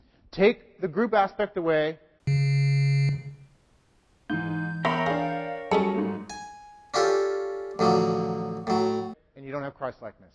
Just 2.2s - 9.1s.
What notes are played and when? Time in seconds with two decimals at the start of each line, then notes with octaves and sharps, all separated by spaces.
2.27 C#3
4.30 G#2 E3 G6
4.85 B3 A#4 C#5 E5 G5 A#5 B5
5.06 D4 G#4 F5
5.71 F#3 G3 C#4 G#4 A4 C#7
5.94 G#2 A3
6.30 G#5
6.94 C#4 D4 F4 G4 A4
7.79 A1 D3 F3 F#3
8.67 A2 F#3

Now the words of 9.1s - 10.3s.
and you don't have Christ likeness.